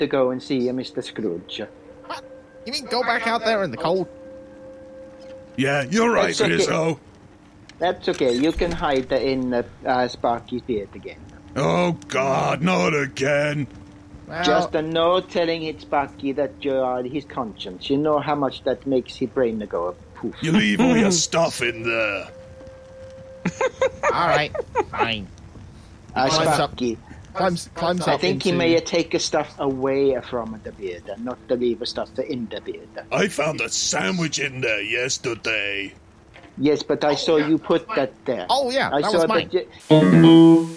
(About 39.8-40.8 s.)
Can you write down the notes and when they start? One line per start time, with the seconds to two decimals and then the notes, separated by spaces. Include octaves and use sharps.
39.91 D#3
40.02 F#2
40.13 E2
40.24 E3